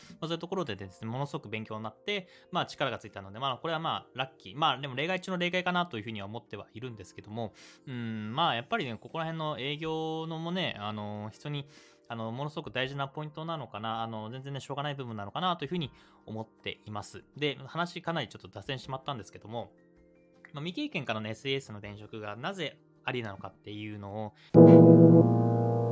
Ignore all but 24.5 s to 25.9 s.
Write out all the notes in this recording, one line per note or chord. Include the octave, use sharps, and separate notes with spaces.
A#2 E3 F3 G#3 B3 E4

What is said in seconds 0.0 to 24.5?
まあそういうところでですね、ものすごく勉強になって、まあ力がついたので、まあこれはまあラッキー。まあでも例外中の例外かなというふうには思ってはいるんですけども、うん、まあやっぱりね、ここら辺の営業のもね、あの、人に、あの、ものすごく大事なポイントなのかな、あの、全然ね、しょうがない部分なのかなというふうに思っています。で、話かなりちょっと脱線しまったんですけども、まあ、未経験からの SAS の転職がなぜありなのかっていうのを、